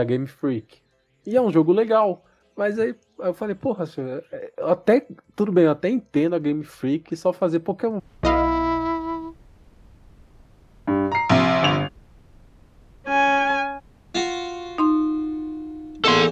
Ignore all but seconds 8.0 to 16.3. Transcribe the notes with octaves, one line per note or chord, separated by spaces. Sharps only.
B1 E4 D#5 F5
G2
A#5 C7
A#1 C3
G1 F7
C#4 G#5
F4 F#4 C#6
D#4 C6
E2 A#3 F#4 A4 C6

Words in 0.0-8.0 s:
Game Freak. E é um jogo legal. Mas aí eu falei, porra, é, até. Tudo bem, eu até entendo a Game Freak só fazer Pokémon,